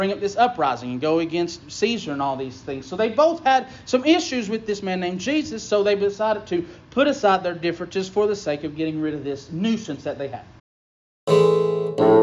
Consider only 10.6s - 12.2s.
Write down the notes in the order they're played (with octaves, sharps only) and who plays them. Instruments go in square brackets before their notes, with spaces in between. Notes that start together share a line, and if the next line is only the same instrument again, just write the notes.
[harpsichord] A2 E3 G#3
[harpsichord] A#1 [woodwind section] A2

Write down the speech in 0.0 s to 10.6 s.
bring up this uprising and go against Caesar and all these things. So they both had some issues with this man named Jesus, so they decided to put aside their differences for the sake of getting rid of this nuisance that they had.